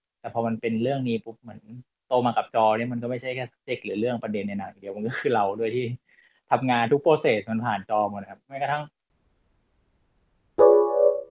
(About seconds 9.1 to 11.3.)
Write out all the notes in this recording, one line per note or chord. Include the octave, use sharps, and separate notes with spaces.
F4 G#4 B4 C#5 D5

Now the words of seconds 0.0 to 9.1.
แต่พอมันเป็นเรื่องนี้ปุ๊บเหมือน โตมากับจอเนี่ยมันก็ไม่ใช่แค่ subject หรือเรื่องประเด็นในหนังเดียวมันก็คือเราด้วยที่ ทำงานทุก process มันผ่านจอหมดครับแม้กระทั่ง